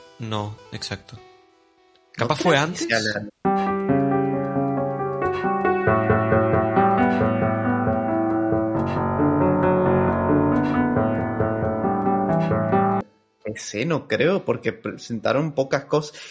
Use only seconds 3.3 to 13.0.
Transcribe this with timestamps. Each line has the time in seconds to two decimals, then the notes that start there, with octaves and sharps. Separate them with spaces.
3.45 G3
3.66 G4
3.89 C#3
4.11 G4
4.33 C#4
4.55 C#3
4.77 C#4
4.99 G4
5.22 F#4
5.44 G3
5.65 F#4
5.87 A2
6.10 A2
6.32 A2
6.53 A2
6.76 G3
6.98 B3
7.21 A2
7.42 A2
7.65 B3
7.87 A2
8.08 E4
8.30 E4
8.52 A2
8.75 F#1
8.96 F#1
9.19 D3
9.41 F#3
9.63 F#3
9.86 F#1
10.08 F#1
10.29 D3
10.52 B3
10.74 B3
10.96 A2
11.18 A2
11.40 A2
11.62 A2
11.84 G3
12.06 G3
12.29 E3
12.51 A2
12.72 G3